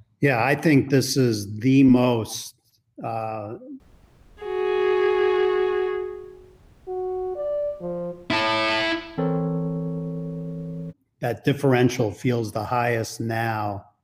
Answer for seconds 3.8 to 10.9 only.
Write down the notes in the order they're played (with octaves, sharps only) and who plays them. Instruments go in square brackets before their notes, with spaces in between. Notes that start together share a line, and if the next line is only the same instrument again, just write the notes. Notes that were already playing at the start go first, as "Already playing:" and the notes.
[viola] F#4 G#4
[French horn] F#4
D5
F3
[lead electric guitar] E4 A5
[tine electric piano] E3 C4 A4 A#4 C#5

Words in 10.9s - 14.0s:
that differential feels the highest now